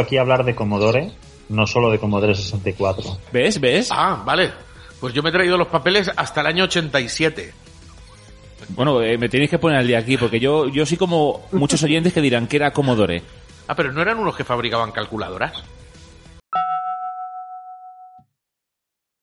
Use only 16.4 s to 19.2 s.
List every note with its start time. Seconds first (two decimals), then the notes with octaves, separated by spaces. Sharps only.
16.53 F#5 E6